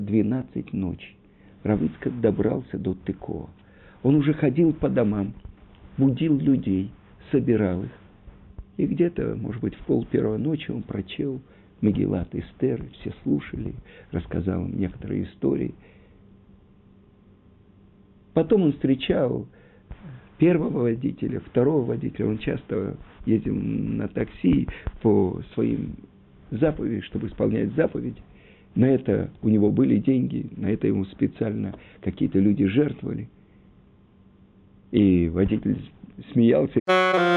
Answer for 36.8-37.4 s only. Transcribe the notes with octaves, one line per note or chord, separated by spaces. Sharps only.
F#3
F#3
F3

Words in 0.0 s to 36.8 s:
12 ночи, Равыцкак добрался до Тыкова. Он уже ходил по домам, будил людей, собирал их. И где-то, может быть, в пол первой ночи он прочел Магеллат Эстер, все слушали, рассказал им некоторые истории. Потом он встречал первого водителя, второго водителя. Он часто ездил на такси по своим заповедям, чтобы исполнять заповеди. На это у него были деньги, на это ему специально какие-то люди жертвовали– и водитель смеялся